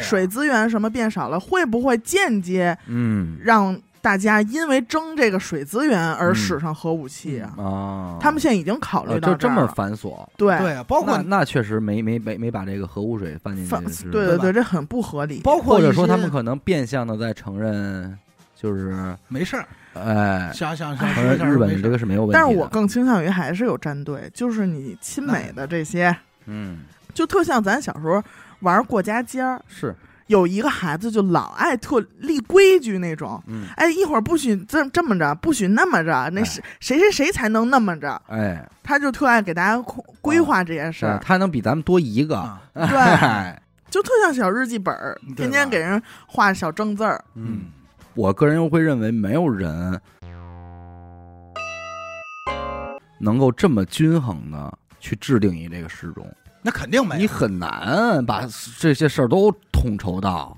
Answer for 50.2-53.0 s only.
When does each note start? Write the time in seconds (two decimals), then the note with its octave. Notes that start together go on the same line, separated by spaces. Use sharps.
50.22 F2
51.56 E5 D#6 E7
52.47 C#2 A#3 C#4 G#4 C5 D5 C6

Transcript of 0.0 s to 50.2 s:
水资源什么变少了，会不会间接嗯。让大家因为争这个水资源而嗯使上核武器啊？啊，他们现在已经考虑呃就这么繁琐，对。对啊，包括那那确实没没没没把这个核污水放进对对对，这很不合理。包括或者说他们可能变相的在承认，就是没事儿，哎，想想想承说一下认日本这个是没有问题，但是我更倾向于还是有战队，就是你亲美的这些，嗯就特像咱小时候玩过家家儿，是有一个孩子就老爱特立规矩那种。嗯哎，一会儿不许这这么着，不许那么着，那是谁谁谁谁才能那么着？哎，他就特爱给大家规规划这件事儿，是他能比咱们多一个，啊，对， 哎就特像小日记本儿，天天给人画小正字儿。嗯，我个人又会认为没有人